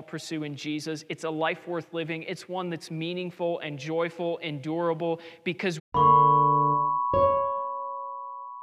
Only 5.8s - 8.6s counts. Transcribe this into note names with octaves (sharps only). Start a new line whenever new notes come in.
D3 A#3 B5 C#6
C#5